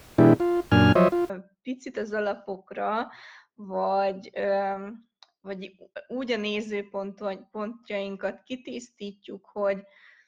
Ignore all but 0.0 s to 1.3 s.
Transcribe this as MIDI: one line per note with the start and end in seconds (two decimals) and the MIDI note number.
0.18 0.33 47
0.18 0.33 52
0.18 0.33 56
0.18 0.33 62
0.18 0.33 64
0.18 0.33 67
0.40 0.60 65
0.72 0.92 42
0.72 0.92 46
0.72 0.92 62
0.72 0.92 80
0.72 0.92 89
0.95 1.08 53
0.95 1.08 54
0.95 1.08 72
0.95 1.08 73
0.95 1.08 75
0.95 1.08 76
1.12 1.25 65